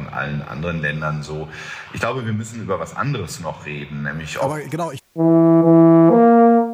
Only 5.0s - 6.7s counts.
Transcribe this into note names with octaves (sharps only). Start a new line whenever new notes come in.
E3
E3
A#3